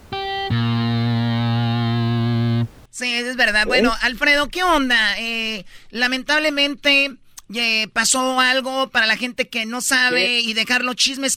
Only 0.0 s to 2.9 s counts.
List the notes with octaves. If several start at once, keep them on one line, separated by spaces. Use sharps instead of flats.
G4
A#2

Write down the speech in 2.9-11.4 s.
Sí, es verdad. Bueno, Alfredo, ¿qué onda? Eh, lamentablemente eh, pasó algo para la gente que no sabe y dejar los chismes.